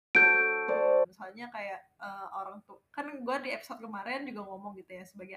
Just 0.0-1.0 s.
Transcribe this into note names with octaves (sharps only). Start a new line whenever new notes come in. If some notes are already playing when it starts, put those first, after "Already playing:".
F#4 A4 C#5 G6 D7
C5 D5 A5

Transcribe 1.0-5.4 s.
Misalnya kayak uh, orang tuh kan gue di episode kemarin juga ngomong gitu ya sebagai